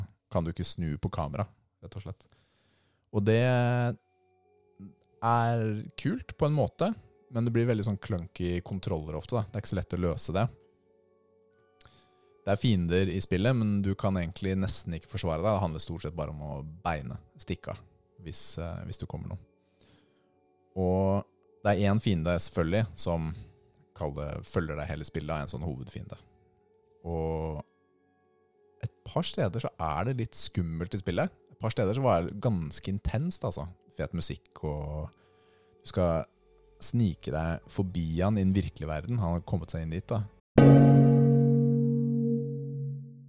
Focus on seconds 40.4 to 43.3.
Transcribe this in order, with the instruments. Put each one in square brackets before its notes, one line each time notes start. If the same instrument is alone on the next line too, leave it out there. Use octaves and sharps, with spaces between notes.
[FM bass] C#3 [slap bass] A#3